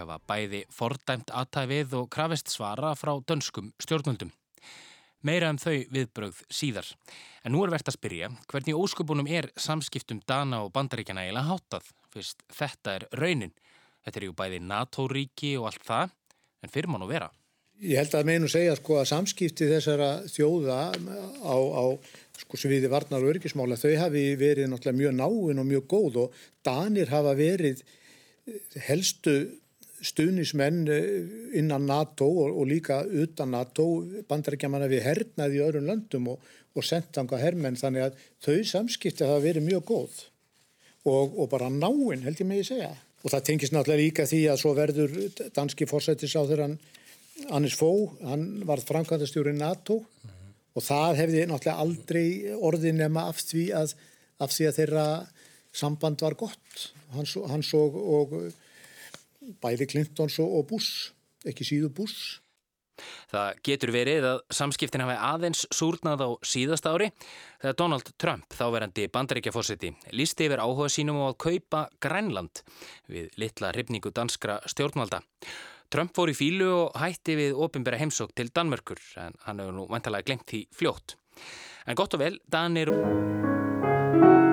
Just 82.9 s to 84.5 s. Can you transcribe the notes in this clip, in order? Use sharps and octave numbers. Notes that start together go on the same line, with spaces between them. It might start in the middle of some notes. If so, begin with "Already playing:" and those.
Already playing: D#3 G#3 B4
G#2
C#4
C#3 G#4
E4
F#3 F#4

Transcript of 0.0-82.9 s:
hafa bæði fordæmt aðtæfið og krafist svara frá dönskum stjórnvöldum. Meira um þau viðbrögð síðar. En nú er verðt að spyrja hvernig ósköpunum er samskiptum Dana og bandaríkjana eiginlega háttað, fyrst þetta er raunin. Þetta er ju bæði NATO-ríki og allt það, en fyrir má nú vera. Ég held að meðnum segja sko að samskipti þessara þjóða á, á sko sviði varnar og örgismála þau hafi verið náttúrulega mjög náinn og mjög góð og Danir hafa verið helstu stuðnismenn eh, innan NATO og, og líka utan NATO bandarækjaman við hernaði í öðrum löndum og, og sendanga hermenn þannig að þau samskipti hafa verið mjög góð og, og bara náinn held ég mig að segja. Og það tengis náttúrulega líka því að svo verður danski fórsættis á þeirra Hannes Fó, hann var framkvæmdastjóri NATO mm -hmm. og það hefði náttúrulega aldrei orði nema af því að, af því að þeirra samband var gott, hans, hans og, og bæði Clintons og Bush, ekki síðu Bush. Það getur verið að samskiptin hafi aðeins súrnað á síðast ári þegar Donald Trump, þáverandi bandaríkjafórseti, lísti yfir áhuga sínum á að kaupa Grænland við litla hrifningu danskra stjórnvalda. Trump fór í fílu og hætti við ofinbæra heimsók til Danmörkur en hann hefur nú vantalega glemt því fljótt. En gott og vel, Danir